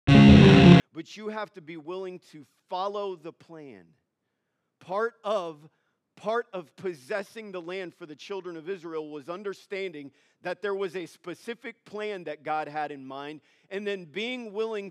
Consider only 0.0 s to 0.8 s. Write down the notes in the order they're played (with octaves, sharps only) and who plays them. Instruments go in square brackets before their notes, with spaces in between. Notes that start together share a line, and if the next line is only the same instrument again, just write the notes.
[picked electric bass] C#3
G#3
F2
G3
C#3
F3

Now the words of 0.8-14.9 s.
but you have to be willing to follow the plan. Part of part of possessing the land for the children of Israel was understanding that there was a specific plan that God had in mind and then being willing